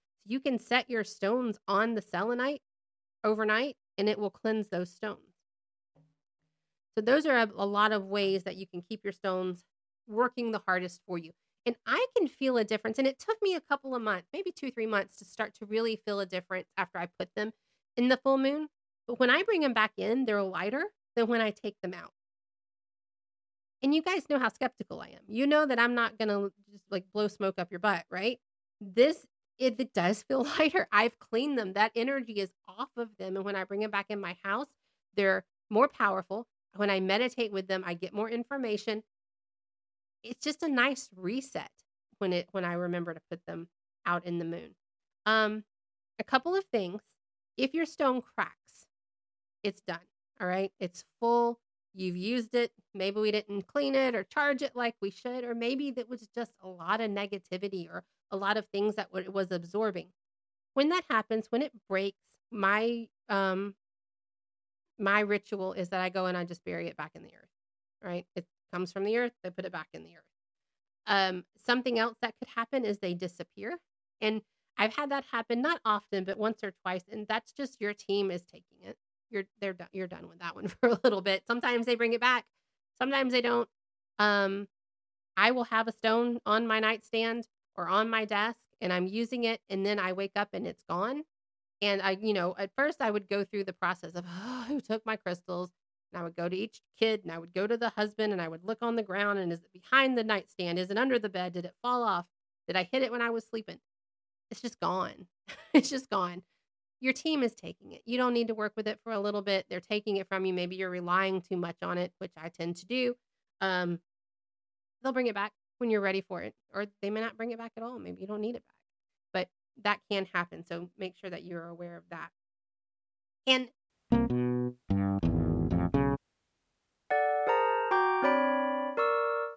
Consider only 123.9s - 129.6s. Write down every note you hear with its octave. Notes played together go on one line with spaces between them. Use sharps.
C2 C3 A#3
B2
G2
G#1 E2
A1 F2
B1 C#3
A4 D5 F#5
G#4 A#4 C5 A5 A#5
F#4 G5 A#5 D6 G6
C4 D4 C#5 D5 B5 D7
A#4 D5 C#6 E6